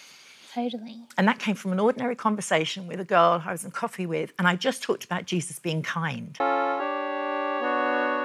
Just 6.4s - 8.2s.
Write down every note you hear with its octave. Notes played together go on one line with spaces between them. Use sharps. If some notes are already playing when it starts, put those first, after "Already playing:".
Already playing: C#4 F4 A4
D4 G4 C#5
B3 D4 F#4